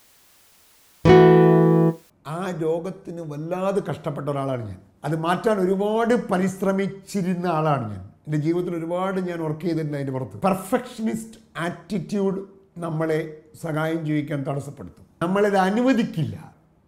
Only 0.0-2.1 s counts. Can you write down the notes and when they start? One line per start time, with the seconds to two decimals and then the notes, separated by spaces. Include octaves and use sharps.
1.05 E3 A3 F#4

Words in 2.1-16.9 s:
ആ രോഗത്തിന് വല്ലാതെ കഷ്ടപ്പെട്ട ഒരാളാണ് ഞാൻ. അത് മാറ്റാൻ ഒരുപാട് പരിശ്രമിച്ചിരുന്ന ആളാണ് ഞാൻ. എന്റെ ജീവിതത്തിൽ ഒരുപാട് ഞാൻ വർക്ക് ചെയ്തിട്ടുണ്ട് അതിന്റെ പുറത്ത്. പെർഫെക്ഷനിസ്റ്റ് ആറ്റിറ്റ്യൂഡ് നമ്മളെ സഹായം ചോദിക്കാൻ തടസ്സപ്പെടുത്തും. നമ്മളിത് അനുവദിക്കില്ല.